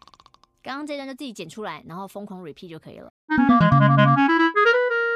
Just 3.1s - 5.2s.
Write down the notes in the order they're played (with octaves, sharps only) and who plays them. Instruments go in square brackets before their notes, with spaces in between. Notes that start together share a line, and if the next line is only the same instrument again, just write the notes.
[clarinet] D#4
[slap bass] B3 [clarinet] C#4
[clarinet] A#3 [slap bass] B3
[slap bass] E3 [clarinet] G#3
[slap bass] C#3 [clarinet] A#3
[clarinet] G#3
A#3
G#3
A#3
C#4
E4
E4
G#4
A#4
B4
A#4